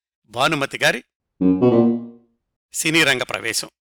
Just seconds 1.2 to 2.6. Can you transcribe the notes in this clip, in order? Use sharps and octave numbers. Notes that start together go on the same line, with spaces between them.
F#2
B2
A#2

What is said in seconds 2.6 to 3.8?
సినీ రంగ ప్రవేశం.